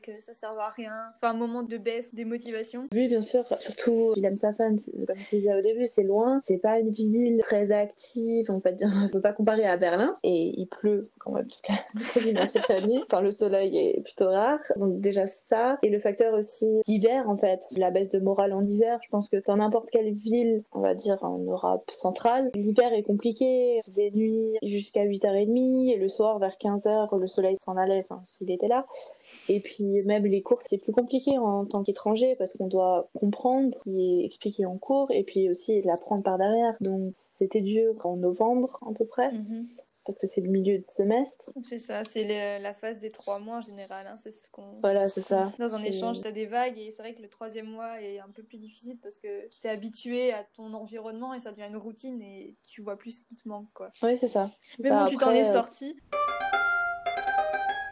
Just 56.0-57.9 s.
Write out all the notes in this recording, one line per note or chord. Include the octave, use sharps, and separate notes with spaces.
D5
F5
G5
F5
F5
G5
G5
D#5
G5
G#5